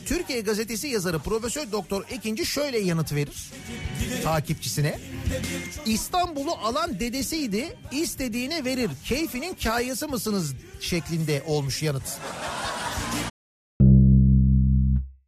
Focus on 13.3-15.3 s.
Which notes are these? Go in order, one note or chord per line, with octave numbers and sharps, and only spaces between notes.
C2